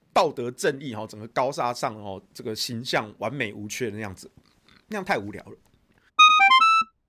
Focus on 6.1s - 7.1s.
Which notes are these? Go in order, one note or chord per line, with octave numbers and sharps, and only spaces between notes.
D#6
D#6
G5
C6
E6